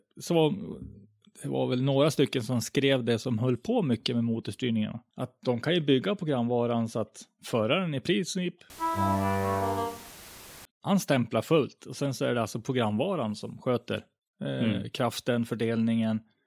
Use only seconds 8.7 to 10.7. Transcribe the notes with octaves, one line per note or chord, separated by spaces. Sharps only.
E4
G2 E4
D4
A3
A#3
A#3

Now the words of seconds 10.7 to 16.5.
han stämplar fullt och sen så är det alltså programvaran som sköter eh, Mm. kraften, fördelningen,